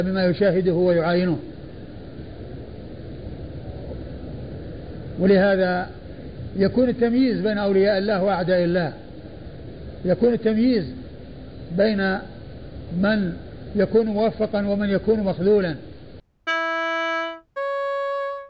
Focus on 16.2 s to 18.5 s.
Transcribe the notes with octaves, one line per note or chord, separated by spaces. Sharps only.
E4
C#5